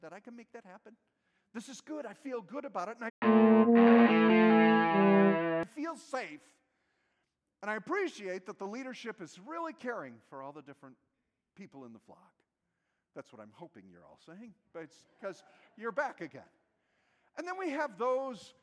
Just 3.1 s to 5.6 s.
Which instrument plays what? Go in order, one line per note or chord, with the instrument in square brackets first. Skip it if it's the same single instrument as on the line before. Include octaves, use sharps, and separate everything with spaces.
[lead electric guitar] A#2 [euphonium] A3
[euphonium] A#3
[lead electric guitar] G2
A2
A#2
[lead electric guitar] E3 [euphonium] A3
[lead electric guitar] F3
E3
[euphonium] G3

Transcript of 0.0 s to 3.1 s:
that. I can make that happen. This is good. I feel good about it, and I